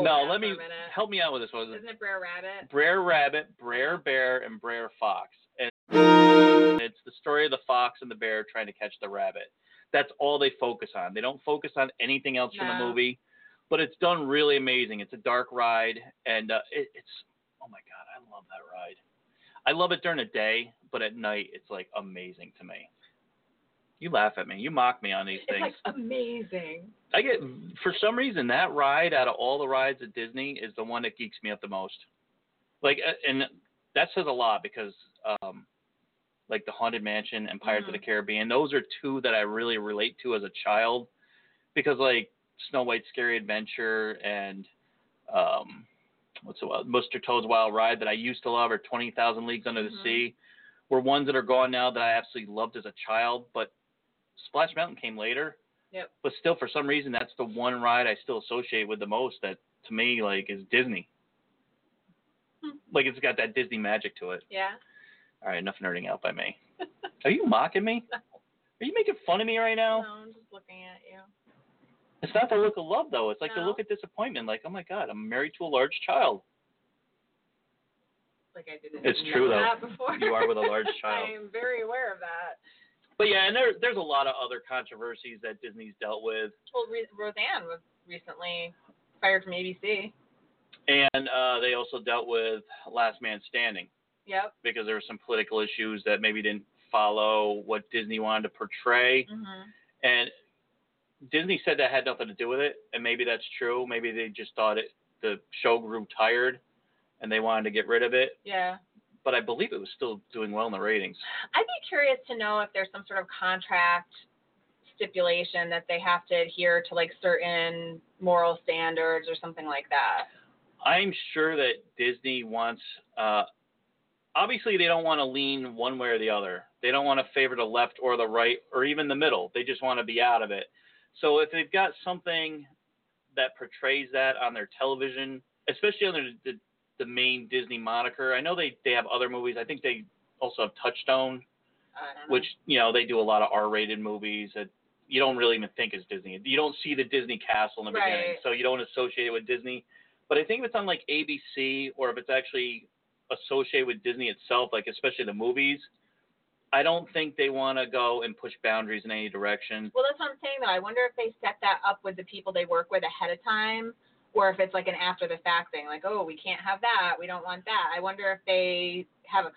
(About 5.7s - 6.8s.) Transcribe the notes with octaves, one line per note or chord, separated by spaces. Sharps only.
F3 D#4 A#4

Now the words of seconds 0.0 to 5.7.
no, let me help me out with this one. Isn't it Brer Rabbit? Brer Rabbit, Brer Bear, and Brer Fox. And